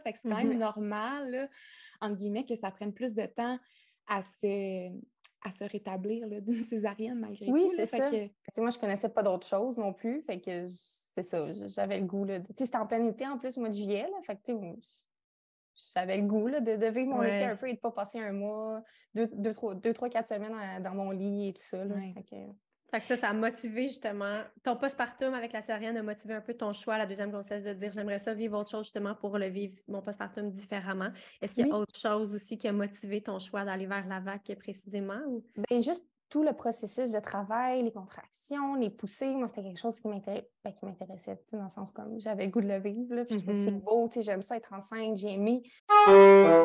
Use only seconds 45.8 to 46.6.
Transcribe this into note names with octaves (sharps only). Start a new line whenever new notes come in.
G#4
G3
E3